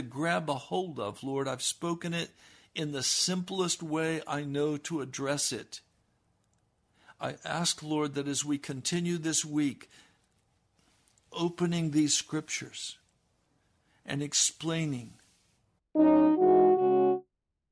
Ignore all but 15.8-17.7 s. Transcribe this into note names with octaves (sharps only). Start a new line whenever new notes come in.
A2 F#3 C#4 D#4
G#2 E3 G#3 D#4 F#4
C#3 G#3 C#4 F#4